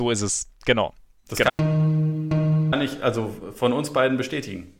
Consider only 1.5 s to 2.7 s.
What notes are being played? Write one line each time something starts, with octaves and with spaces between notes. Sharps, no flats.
D#3
D#3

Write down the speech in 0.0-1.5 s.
So ist es, genau. Das genau.